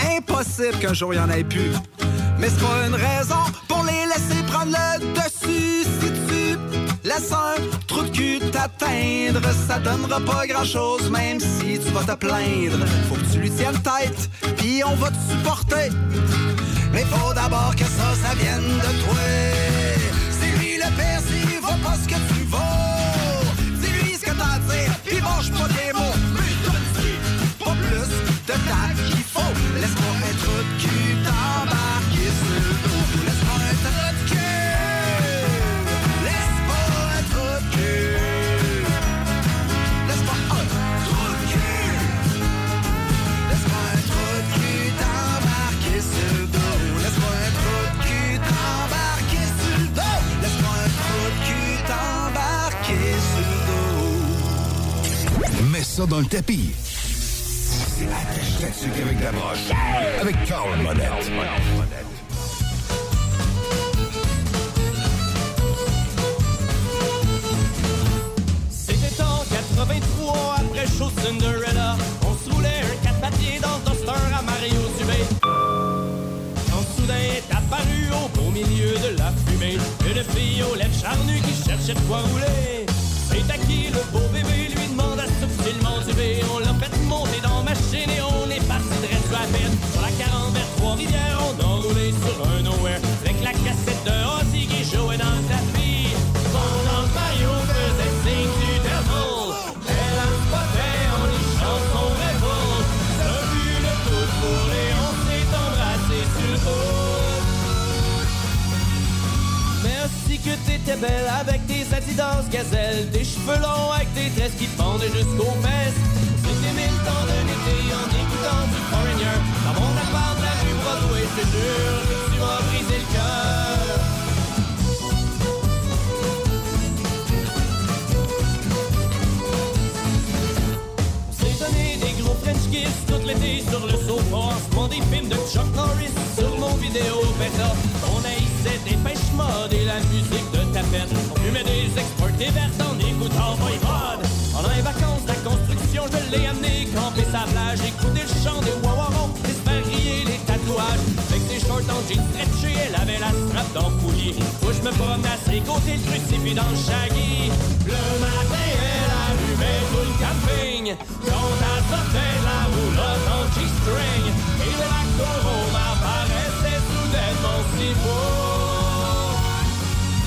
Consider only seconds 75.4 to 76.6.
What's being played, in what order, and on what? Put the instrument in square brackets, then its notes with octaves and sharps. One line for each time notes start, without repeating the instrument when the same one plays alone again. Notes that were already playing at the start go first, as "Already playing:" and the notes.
[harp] F#1 D#2 [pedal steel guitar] D6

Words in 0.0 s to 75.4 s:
impossible qu'un jour il y en ait plus. Mais c'est pas une raison pour les laisser prendre le dessus. Si tu laisses un trou de cul t'atteindre, ça donnera pas grand chose, même si tu vas te plaindre. Faut que tu lui tiennes tête, puis on va te supporter. Mais faut d'abord que ça, ça vienne de toi. Le père s'il vaut pas ce que tu vaux. Dis-lui ce que t'as à dire, puis mange pas des mots. Mais donne pas plus de tact qu'il faut. Laisse-moi de cul t'embarquer sur dans le tapis. Avec la broche. Avec Carl. C'était en 83, après Show Cinderella. On se roulait un 4 papiers dans le toaster à Mario Dubé.